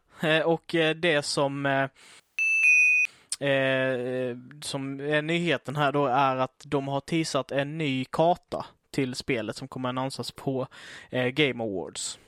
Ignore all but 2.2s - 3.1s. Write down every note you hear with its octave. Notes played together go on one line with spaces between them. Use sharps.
E7
D#7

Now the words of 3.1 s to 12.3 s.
eh, eh, som är nyheten här då är att de har teasat en ny karta till spelet som kommer annonsas på eh, Game Awards.